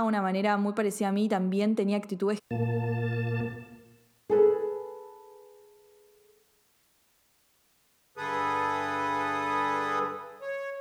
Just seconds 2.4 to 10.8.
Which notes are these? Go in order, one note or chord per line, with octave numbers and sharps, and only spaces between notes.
A#2 A#3 A5
G#4 A4 B4
G2 D3 G#4 A4 B4 D#6
C#5